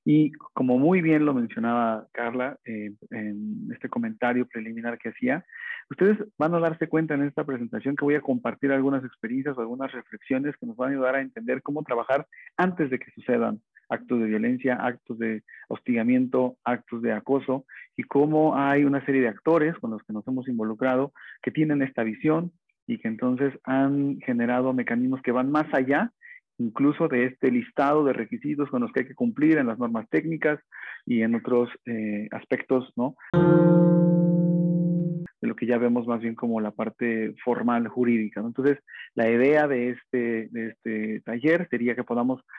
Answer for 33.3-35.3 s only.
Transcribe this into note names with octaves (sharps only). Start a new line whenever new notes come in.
D#3 F3